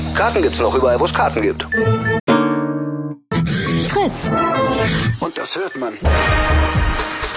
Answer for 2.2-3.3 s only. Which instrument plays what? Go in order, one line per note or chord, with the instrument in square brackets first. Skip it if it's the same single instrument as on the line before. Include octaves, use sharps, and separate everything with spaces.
[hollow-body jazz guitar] D3 A#3 C#4 D#4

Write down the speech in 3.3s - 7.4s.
Fritz. Und das hört man.